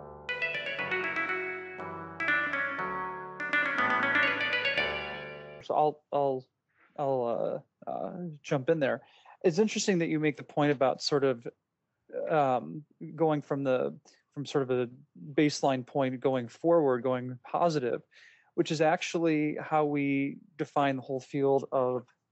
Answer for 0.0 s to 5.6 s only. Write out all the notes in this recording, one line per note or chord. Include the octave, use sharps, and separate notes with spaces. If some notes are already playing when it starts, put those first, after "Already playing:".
Already playing: D2 D3 G3
B4
E5
D5
C#5
F#2 C#3 F#3 B4
F#4
E4
E4
F#4
F#2 E3 G3
E4
D4
C#4
D2 D3 F#3
D4
D4
C#4
A2 E3 G3 B3
B3
C#4
D4
C#5
B4
D5
B4
C#5
D2 D3 G3 D5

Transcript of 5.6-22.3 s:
So I'll, I'll, I'll, uh, uh, jump in there. It's interesting that you make the point about sort of, um, going from the, from sort of a baseline point going forward, going positive, which is actually how we define the whole field of